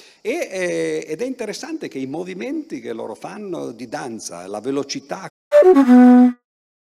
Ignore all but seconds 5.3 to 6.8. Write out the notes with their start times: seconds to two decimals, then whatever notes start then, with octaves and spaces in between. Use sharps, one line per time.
5.52 D5
5.63 F#4
5.74 C#4
5.85 B3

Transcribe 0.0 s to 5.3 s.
e, eh, ed è interessante che i movimenti che loro fanno di danza, la velocità